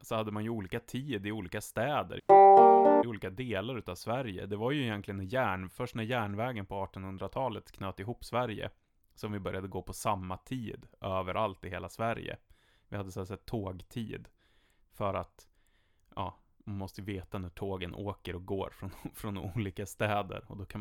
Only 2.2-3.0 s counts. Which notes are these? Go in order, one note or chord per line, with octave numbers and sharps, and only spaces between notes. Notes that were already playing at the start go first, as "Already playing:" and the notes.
G3
A#3
D4